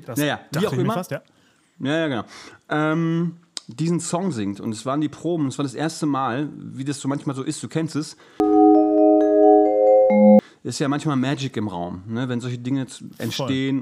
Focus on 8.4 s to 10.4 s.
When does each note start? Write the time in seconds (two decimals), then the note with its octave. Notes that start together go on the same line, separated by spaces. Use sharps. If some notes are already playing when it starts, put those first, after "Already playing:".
Already playing: D#4 G#4 F#5
8.53 F#5
8.75 D#5
8.98 D#5
9.21 G#4
9.43 F#5
9.65 C5
9.87 C5
10.10 G#3